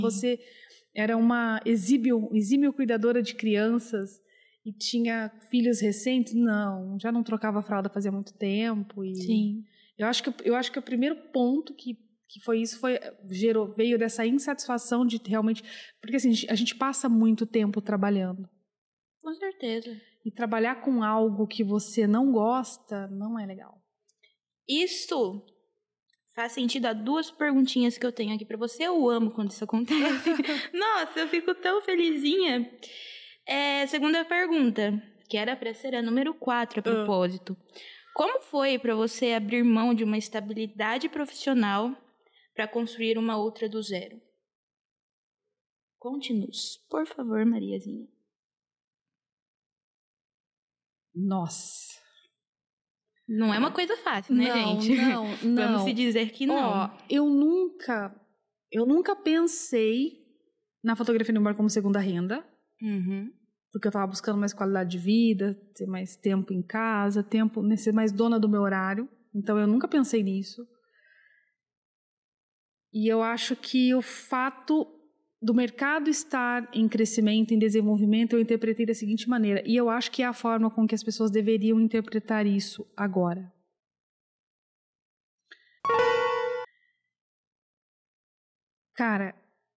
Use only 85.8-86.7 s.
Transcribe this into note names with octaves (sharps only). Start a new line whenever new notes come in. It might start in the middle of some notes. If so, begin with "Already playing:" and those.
A#4 B4 A5 C#6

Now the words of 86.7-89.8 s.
Cara,